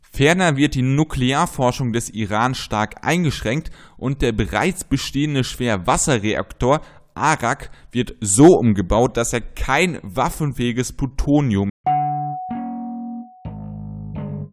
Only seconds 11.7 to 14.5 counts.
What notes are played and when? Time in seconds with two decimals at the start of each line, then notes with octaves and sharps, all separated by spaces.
11.86 D3 F#5
12.51 A#3 C#4
13.45 G#1
14.15 G1 G#3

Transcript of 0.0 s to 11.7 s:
Ferner wird die Nuklearforschung des Iran stark eingeschränkt und der bereits bestehende Schwerwasserreaktor Arak wird so umgebaut, dass er kein waffenfähiges Plutonium